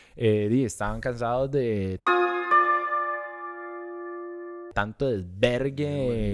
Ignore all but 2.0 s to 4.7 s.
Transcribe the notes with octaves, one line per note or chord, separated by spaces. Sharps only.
F4 G#5 D#6
D5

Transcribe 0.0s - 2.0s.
eh, di, estaban cansados de